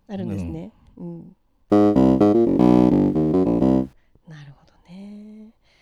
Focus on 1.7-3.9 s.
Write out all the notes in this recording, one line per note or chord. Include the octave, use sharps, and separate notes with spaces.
G#2
C2
G#2
A#2
F#1
B1
G1
D#2
F#2
A#1
C2